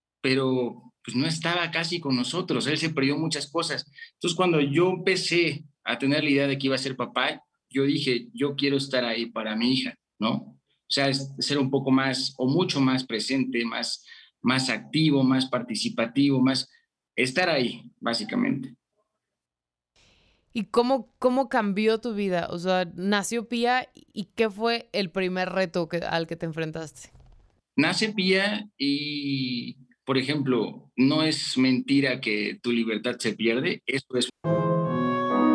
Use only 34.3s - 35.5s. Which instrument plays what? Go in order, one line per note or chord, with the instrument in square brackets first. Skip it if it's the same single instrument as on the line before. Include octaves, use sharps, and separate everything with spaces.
[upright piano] E3 G#3 [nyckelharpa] C5
[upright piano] B2 [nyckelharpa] C#5
[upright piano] G#3 B3 D#4 G#4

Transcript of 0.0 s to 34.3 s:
pero pues no estaba casi con nosotros, él se perdió muchas cosas. Entonces, cuando yo empecé a tener la idea de que iba a ser papá, yo dije, yo quiero estar ahí para mi hija, ¿no? O sea, ser un poco más o mucho más presente, más, más activo, más participativo, más estar ahí, básicamente. ¿Y cómo, cómo cambió tu vida? O sea, nació Pía y ¿qué fue el primer reto que, al que te enfrentaste? Nace Pía y por ejemplo, no es mentira que tu libertad se pierde, eso es